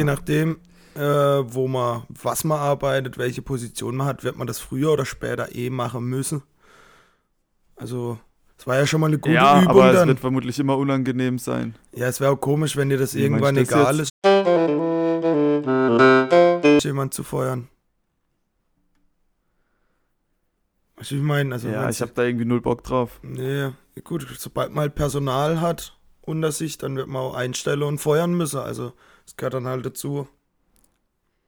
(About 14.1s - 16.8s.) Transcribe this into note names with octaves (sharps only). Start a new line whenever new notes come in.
G3
F3
E3
D3
E3
E3
D3
C3
A#2
C3
F3
D3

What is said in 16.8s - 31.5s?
ist, jemand zu feuern. Was ich meine, also. Ja, ich habe da irgendwie null Bock drauf. Nee, gut, sobald man halt Personal hat unter sich, dann wird man auch einstellen und feuern müssen. Also, das gehört dann halt dazu.